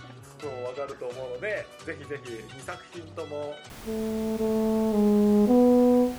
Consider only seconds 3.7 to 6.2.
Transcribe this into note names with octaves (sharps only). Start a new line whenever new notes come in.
A3
A3
G#3
B3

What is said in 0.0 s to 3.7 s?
う。そうわかると思うので、ぜひぜひ2作品とも、